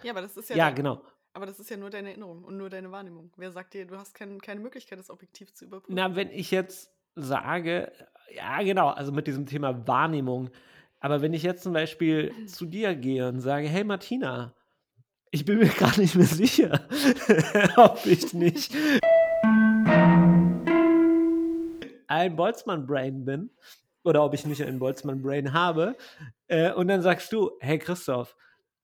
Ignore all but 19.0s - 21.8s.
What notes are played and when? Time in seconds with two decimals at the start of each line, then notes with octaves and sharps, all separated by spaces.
19.03 E5
19.43 A3
19.86 E2 F3 A#3 E4 D#5 A#5
20.67 E4 F4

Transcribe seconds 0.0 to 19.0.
Ja, aber das ist ja. Ja, dein, genau. Aber das ist ja nur deine Erinnerung und nur deine Wahrnehmung. Wer sagt dir, du hast kein, keine Möglichkeit, das objektiv zu überprüfen? Na, wenn ich jetzt sage, ja, genau, also mit diesem Thema Wahrnehmung, aber wenn ich jetzt zum Beispiel zu dir gehe und sage, hey Martina, ich bin mir gar nicht mehr sicher, ob ich nicht